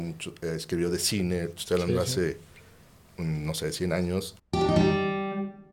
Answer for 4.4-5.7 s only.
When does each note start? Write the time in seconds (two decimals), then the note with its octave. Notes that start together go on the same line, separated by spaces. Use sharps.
4.53 G4
4.61 D4
4.69 D#4
4.76 G3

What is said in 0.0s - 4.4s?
mucho, eh, escribió de cine, estoy hablando Sí, sí. hace, un, no sé, 100 años.